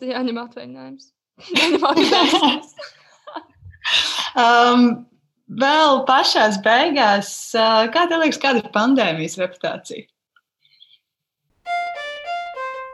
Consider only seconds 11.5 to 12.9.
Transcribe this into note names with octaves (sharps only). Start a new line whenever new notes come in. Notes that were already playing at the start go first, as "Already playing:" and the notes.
F5
D5
F5
C5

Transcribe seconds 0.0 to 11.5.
Tad jāņem atvaļinājums. Jāņem atvaļinājums. Um, vēl pašās beigās, uh, kā tev liekas, kāda ir pandēmijas reputācija?